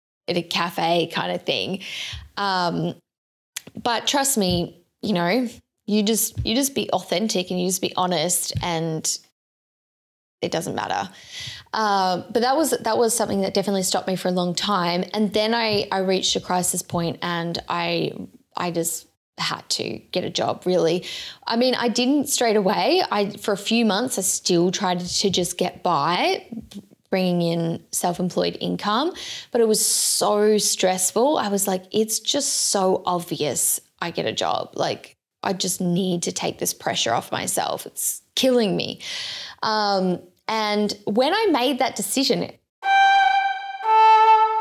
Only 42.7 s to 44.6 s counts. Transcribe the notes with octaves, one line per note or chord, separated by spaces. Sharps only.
G5
A4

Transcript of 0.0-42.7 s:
at a cafe kind of thing. Um, but trust me, you know, you just you just be authentic and you just be honest and it doesn't matter. Uh, but that was that was something that definitely stopped me for a long time. And then I I reached a crisis point and I I just had to get a job really i mean i didn't straight away i for a few months i still tried to just get by bringing in self-employed income but it was so stressful. I was like it's just so obvious i get a job. Like i just need to take this pressure off myself. It's killing me. Um, and when i made that decision